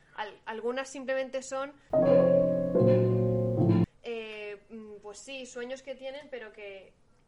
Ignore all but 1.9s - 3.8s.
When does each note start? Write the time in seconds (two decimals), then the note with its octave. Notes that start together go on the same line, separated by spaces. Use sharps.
1.93 C3 D#5
1.98 F3 C#5
2.11 C5
2.18 C#5
2.74 A#2 F#3 C5
3.57 A2 F3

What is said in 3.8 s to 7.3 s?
eh, mm, pues sí, sueños que tienen, pero que